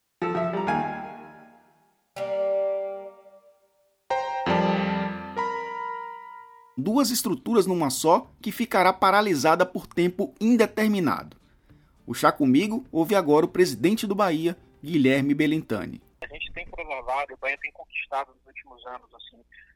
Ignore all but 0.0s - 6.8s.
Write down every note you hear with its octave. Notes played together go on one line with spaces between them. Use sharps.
F3 A4
F3 E5
G3 A#5
D#2 F5 G#5
G3 A#3
C5 G5 A#5
F2 F3 G3 A#4 D5 A5
A#4 A#5 B5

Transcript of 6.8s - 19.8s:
duas estruturas numa só que ficará paralisada por tempo indeterminado. O Chá Comigo ouve agora o presidente do Bahia, Guilherme Belintani. A gente tem preservado, o Bahia tem conquistado nos últimos anos assim,